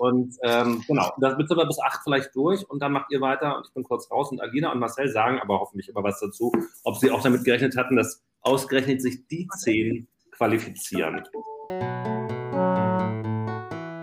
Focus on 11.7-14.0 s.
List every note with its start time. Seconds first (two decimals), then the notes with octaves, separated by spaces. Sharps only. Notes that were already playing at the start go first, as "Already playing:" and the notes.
Already playing: F#3
11.81 B2
12.05 A3
12.29 B2
12.52 F#3 C#4
12.76 A2
12.99 A2
13.24 A2
13.47 F#4
13.71 E3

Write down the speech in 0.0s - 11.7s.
Und ähm, genau, damit sind wir bis acht vielleicht durch und dann macht ihr weiter und ich bin kurz raus und Alina und Marcel sagen aber hoffentlich immer was dazu, ob sie auch damit gerechnet hatten, dass ausgerechnet sich die zehn qualifizieren.